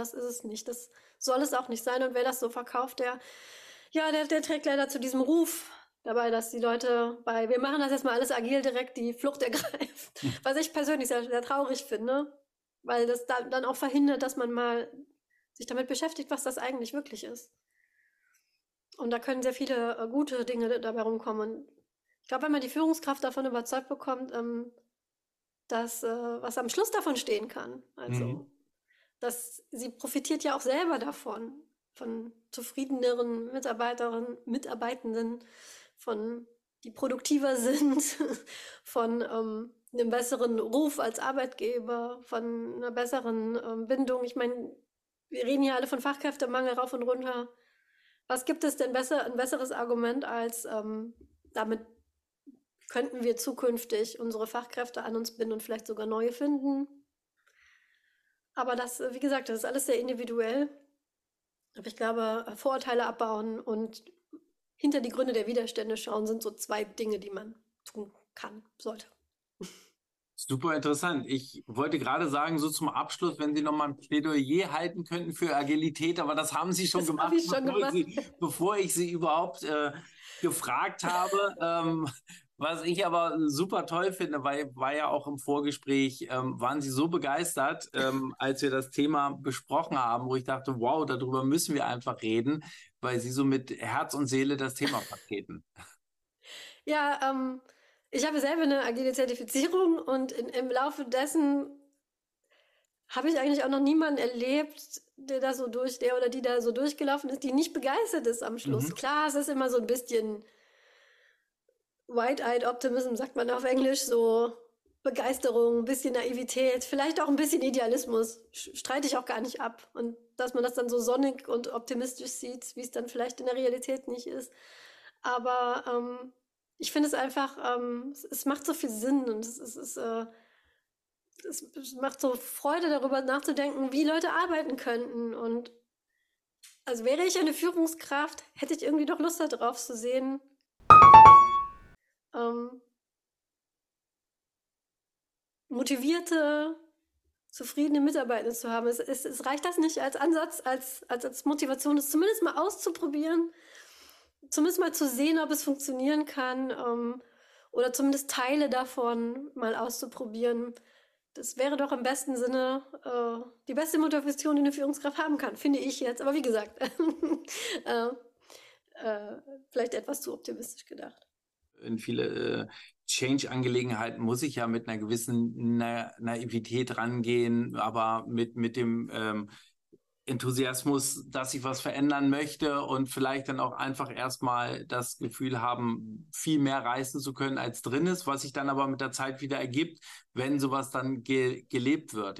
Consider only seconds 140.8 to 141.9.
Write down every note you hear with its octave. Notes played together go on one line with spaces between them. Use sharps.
D#6
C#6
A5
C#6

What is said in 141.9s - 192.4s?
ähm, motivierte, zufriedene Mitarbeiter zu haben. Es, es, es reicht das nicht als Ansatz, als, als, als Motivation, das zumindest mal auszuprobieren, zumindest mal zu sehen, ob es funktionieren kann. Ähm, oder zumindest Teile davon mal auszuprobieren. Das wäre doch im besten Sinne äh, die beste Motivation, die eine Führungskraft haben kann, finde ich jetzt. Aber wie gesagt, äh, äh, vielleicht etwas zu optimistisch gedacht. In viele äh, Change-Angelegenheiten muss ich ja mit einer gewissen Na Naivität rangehen, aber mit, mit dem ähm, Enthusiasmus, dass ich was verändern möchte und vielleicht dann auch einfach erstmal das Gefühl haben, viel mehr reißen zu können, als drin ist, was sich dann aber mit der Zeit wieder ergibt, wenn sowas dann ge gelebt wird.